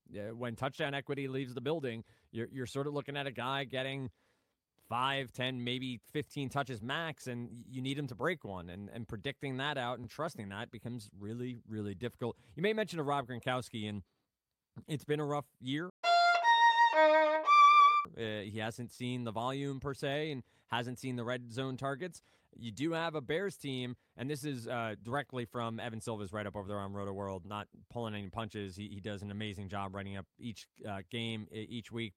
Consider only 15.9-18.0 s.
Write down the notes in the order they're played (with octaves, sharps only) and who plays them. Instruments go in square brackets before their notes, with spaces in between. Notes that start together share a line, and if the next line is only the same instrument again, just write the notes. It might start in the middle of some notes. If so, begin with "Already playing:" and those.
[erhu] F5
A#5
D#4
D6